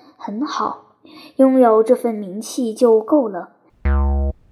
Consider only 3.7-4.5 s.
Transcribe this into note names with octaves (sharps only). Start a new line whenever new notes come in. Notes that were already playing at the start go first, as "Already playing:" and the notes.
C#2